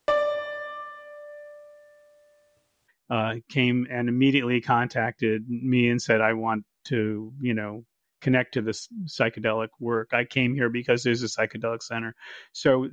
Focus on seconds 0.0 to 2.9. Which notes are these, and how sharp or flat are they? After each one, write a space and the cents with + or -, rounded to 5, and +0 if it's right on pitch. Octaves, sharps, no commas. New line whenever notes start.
D5 +5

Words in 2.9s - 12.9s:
uh, came and immediately contacted me and said, I want to, you know, connect to this psychedelic work. I came here because there's a psychedelic center. So